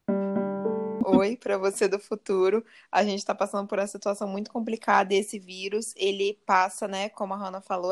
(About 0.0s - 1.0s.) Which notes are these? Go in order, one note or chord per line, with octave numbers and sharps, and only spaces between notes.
G3
G3
A3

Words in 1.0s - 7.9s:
oi para você do futuro. A gente está passando por uma situação muito complicada e esse vírus, ele passa, né, como a Hannah falou,